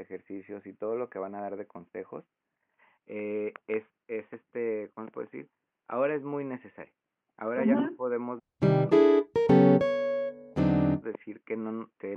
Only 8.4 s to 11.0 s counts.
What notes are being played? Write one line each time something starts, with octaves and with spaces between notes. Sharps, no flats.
C3 D#3 E3 G3
D4 E4 G#4 A4
A#4
C#3 F#3 B3 C#4 G4 A4
C#5
E2 D3 F#3 C4 D4 D#4